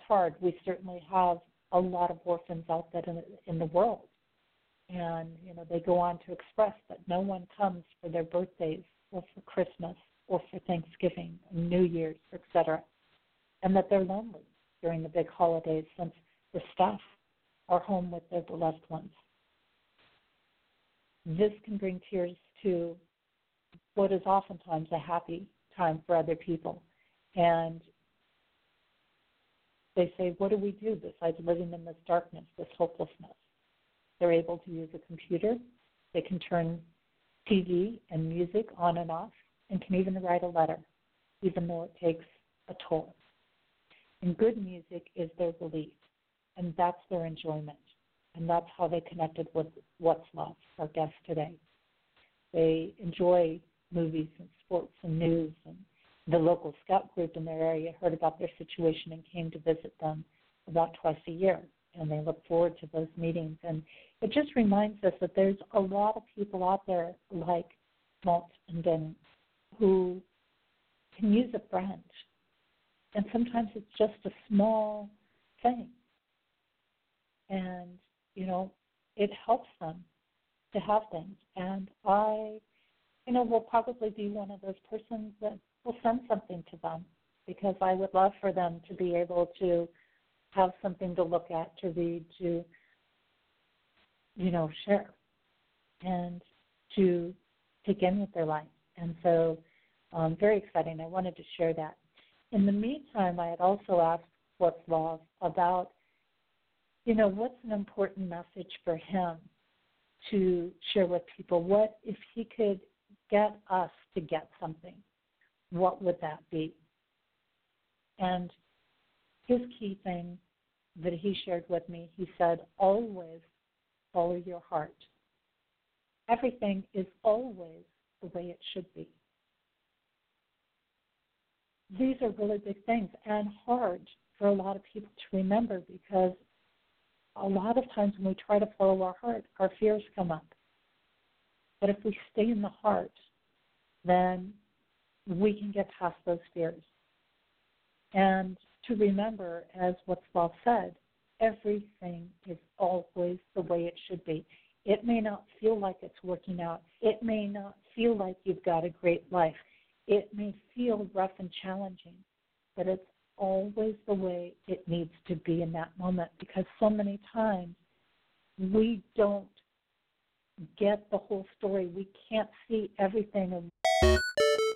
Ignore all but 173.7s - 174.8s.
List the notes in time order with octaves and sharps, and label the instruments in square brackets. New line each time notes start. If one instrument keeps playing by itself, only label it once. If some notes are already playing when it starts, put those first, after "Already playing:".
[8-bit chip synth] E5 F#5
D2 F#4 D#5
F#6
A4 D5
A4